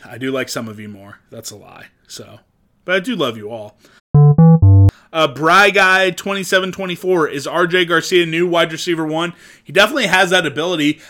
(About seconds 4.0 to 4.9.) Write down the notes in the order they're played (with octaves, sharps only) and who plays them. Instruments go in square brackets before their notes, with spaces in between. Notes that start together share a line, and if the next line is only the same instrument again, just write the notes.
[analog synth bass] D3
E3
G2